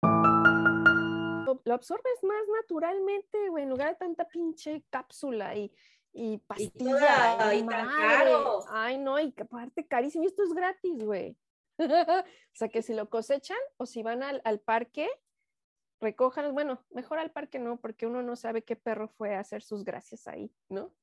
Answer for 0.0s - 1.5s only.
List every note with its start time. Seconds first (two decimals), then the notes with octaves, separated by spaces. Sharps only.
0.03 A2 E3 D6
0.24 E6
0.45 F6
0.65 F6
0.86 F6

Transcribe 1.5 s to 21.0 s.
lo absorbes más naturalmente, güey, en lugar de tanta pinche cápsula y, y pastilla. Y, tan caro. Ay, no, y aparte carísimo, y esto es gratis, güey. o sea que si lo cosechan o si van al, al parque, recojan, bueno, mejor al parque no, porque uno no sabe qué perro fue a hacer sus gracias ahí, ¿no?